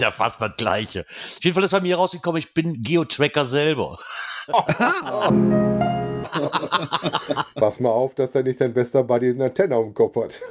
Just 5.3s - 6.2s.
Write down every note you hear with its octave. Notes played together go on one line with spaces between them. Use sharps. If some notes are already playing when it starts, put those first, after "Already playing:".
Already playing: C#2 C3 F3 G#3
D#5
F5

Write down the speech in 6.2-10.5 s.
Pass mal auf, dass er nicht dein bester Buddy eine Antenne auf dem Kopf hat.